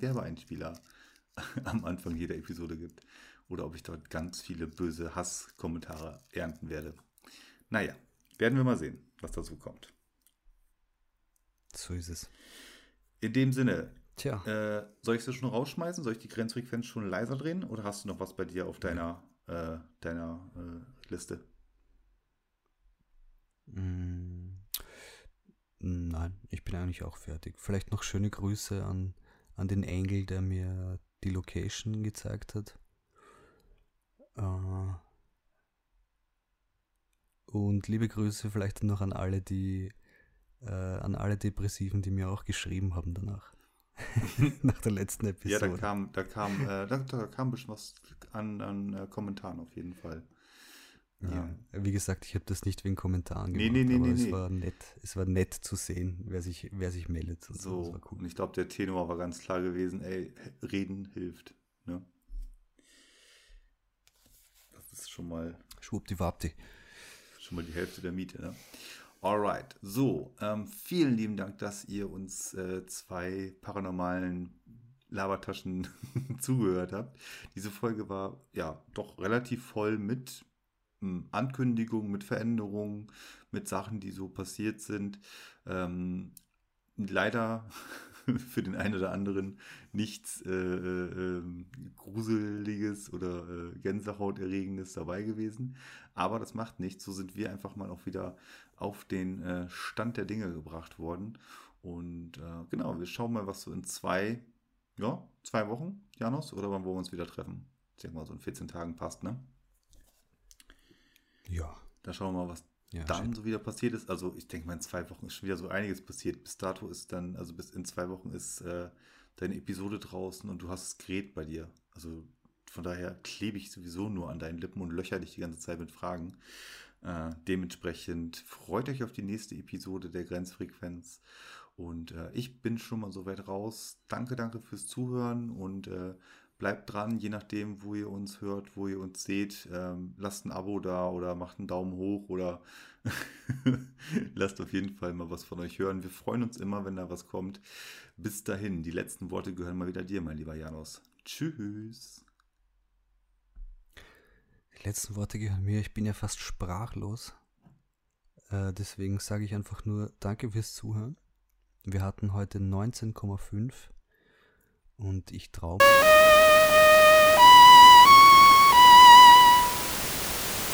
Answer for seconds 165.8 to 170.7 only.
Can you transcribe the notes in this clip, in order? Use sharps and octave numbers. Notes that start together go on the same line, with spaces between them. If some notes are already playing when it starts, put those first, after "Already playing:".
Already playing: C#5
D#5
D#5
B5
C#6
B5